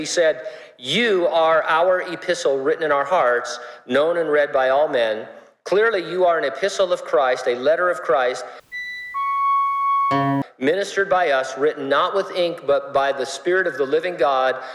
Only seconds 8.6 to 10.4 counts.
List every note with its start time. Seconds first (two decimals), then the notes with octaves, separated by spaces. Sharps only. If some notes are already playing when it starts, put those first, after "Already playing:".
8.72 B6
9.14 C#6
10.11 C#3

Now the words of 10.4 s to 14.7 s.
ministered by us, written not with ink, but by the Spirit of the living God,